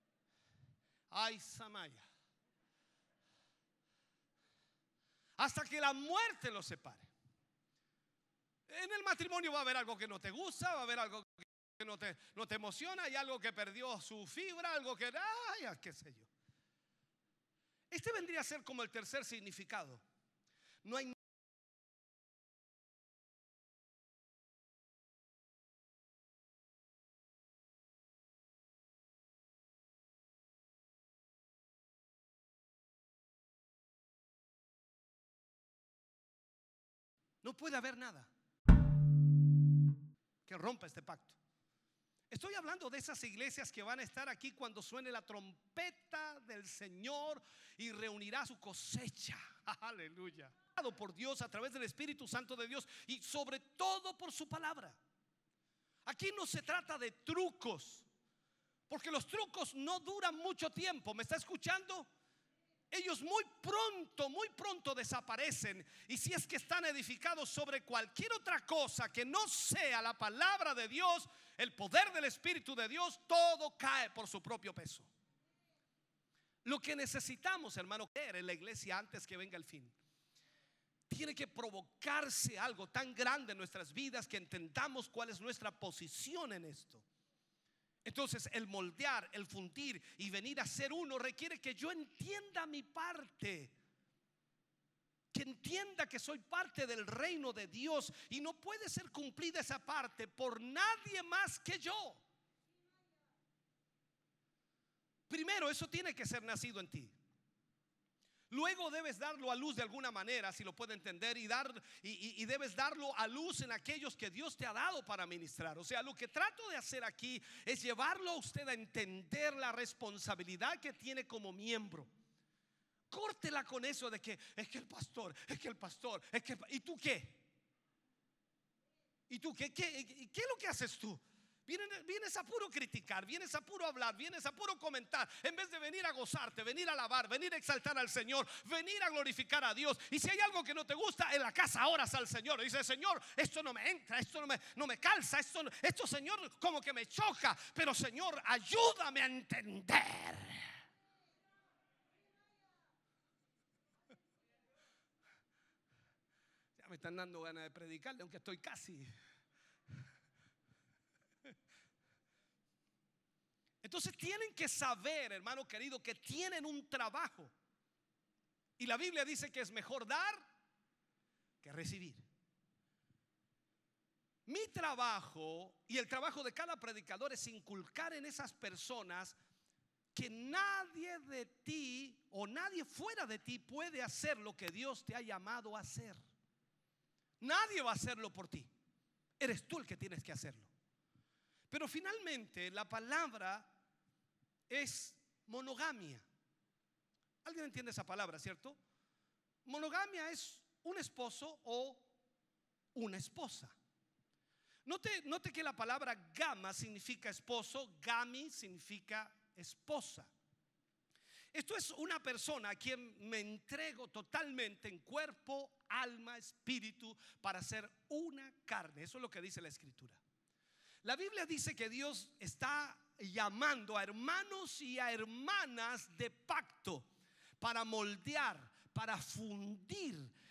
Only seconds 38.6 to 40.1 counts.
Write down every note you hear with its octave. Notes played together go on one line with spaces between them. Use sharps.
D3 B3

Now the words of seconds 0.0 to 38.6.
ay Samaya. Hasta que la muerte los separe. En el matrimonio va a haber algo que no te gusta, va a haber algo que no te, no te emociona, hay algo que perdió su fibra, algo que, ay, qué sé yo. Este vendría a ser como el tercer significado. No hay No puede haber nada